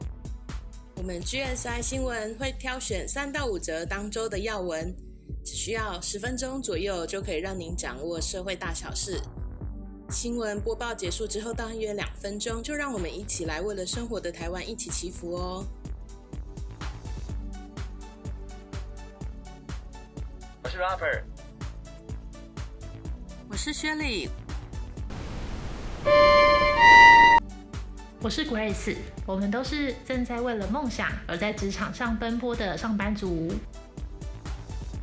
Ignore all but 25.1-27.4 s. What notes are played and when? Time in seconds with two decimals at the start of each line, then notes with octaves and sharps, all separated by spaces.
26.07 D5 C6
26.79 A#5 B6